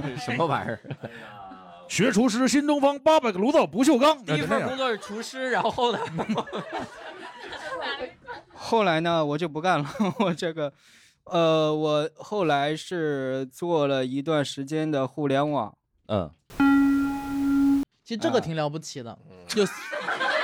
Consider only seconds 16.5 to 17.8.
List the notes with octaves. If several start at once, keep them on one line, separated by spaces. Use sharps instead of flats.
C#4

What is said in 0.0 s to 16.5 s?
什么玩意儿？学厨师新东方八百个炉灶不锈钢。第一份工作是厨师，然后呢？后来呢，我就不干了，我这个，呃，我后来是做了一段时间的互联网，嗯，